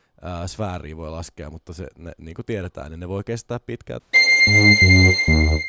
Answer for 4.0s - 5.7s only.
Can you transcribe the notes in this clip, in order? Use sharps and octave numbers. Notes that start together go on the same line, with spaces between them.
C7
G#2
F#2
D#2